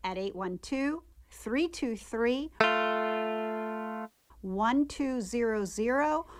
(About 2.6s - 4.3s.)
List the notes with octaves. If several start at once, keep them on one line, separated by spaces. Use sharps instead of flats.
A3 F4